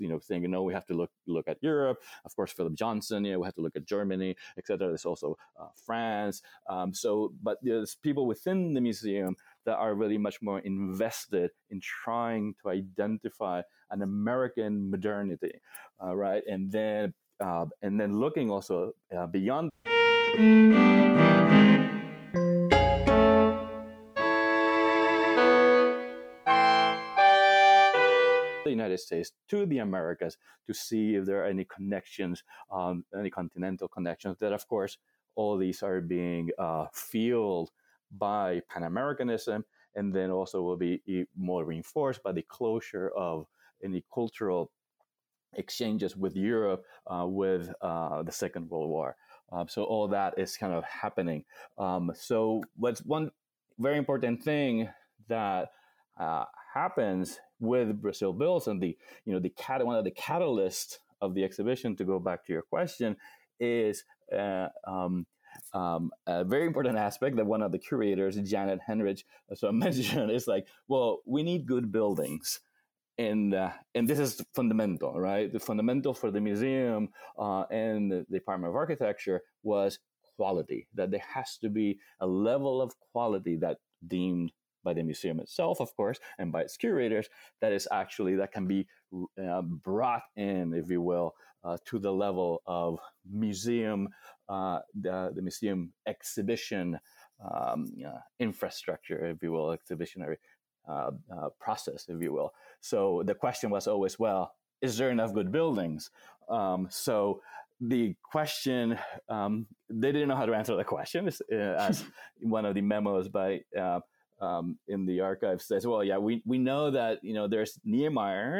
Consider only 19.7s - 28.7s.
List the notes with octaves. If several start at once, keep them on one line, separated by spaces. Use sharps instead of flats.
A#4
A3
G3 B3 D4
D#3 E3 G3
D#3 G#3 C4
F3 C5
A#1 F2 G#4 C#5 F5
A3 C#4
E4 A4 C#5
B3 C#5
A2 E3 G5 C6
G4 D5 G5
D#3 G4 B4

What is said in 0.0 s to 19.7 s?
you know, thinking, no, we have to look look at Europe. Of course, Philip Johnson, you know, we have to look at Germany, etc. There's also uh, France. Um, so, but there's people within the museum that are really much more invested in trying to identify an American modernity, uh, right? And then uh, and then looking also uh, beyond